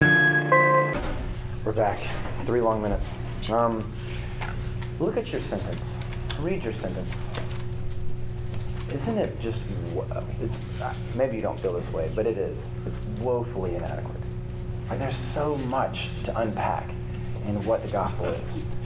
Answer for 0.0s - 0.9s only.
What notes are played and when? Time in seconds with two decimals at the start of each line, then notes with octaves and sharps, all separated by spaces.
0.01 D3 F3 G#6
0.52 C5 B6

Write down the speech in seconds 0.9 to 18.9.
We're back. Three long minutes. Um, look at your sentence. Read your sentence. Isn't it just? It's maybe you don't feel this way, but it is. It's woefully inadequate. Like there's so much to unpack in what the gospel is,